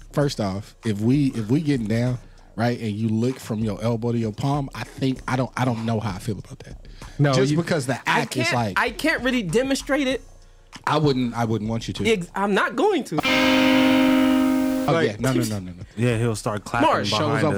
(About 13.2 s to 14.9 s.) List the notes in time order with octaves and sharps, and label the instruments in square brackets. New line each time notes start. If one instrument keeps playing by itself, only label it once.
[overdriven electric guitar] C4 D#4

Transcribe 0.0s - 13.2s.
First off, if we if we getting down right and you lick from your elbow to your palm, I think I don't I don't know how I feel about that. No, just you- because the act is like I can't really demonstrate it. I wouldn't I wouldn't want you to. Ex- I'm not going to.